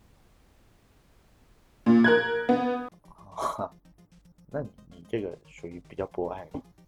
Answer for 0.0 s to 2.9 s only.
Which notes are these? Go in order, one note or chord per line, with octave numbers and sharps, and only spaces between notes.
A#2
A#4 F#6 G#6
B3